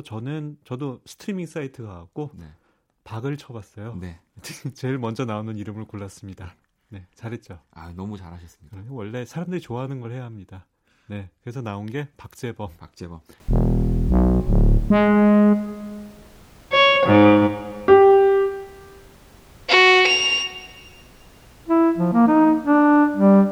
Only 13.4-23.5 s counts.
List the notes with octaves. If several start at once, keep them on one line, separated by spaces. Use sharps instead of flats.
E1
B1
D1
G#3
C#5
G#2
G4
F#4
F7
E4
F3
A#3
D#4
D4
G3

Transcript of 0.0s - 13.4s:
저는, 저도 스트리밍 사이트 가갖고, 네. 박을 쳐봤어요. 네. 제일 먼저 나오는 이름을 골랐습니다. 네, 잘했죠. 아, 너무 잘하셨습니다. 원래 사람들이 좋아하는 걸 해야 합니다. 네. 그래서 나온 게 박재범. 박재범.